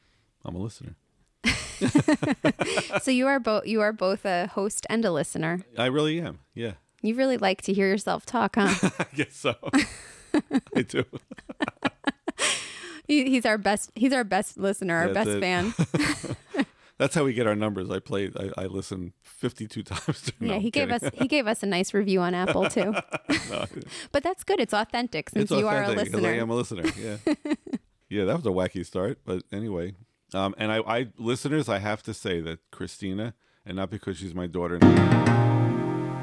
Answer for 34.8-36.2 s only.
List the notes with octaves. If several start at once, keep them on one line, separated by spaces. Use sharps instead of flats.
G2 C3 F3 A#3 D#4
G2
A#2
A#2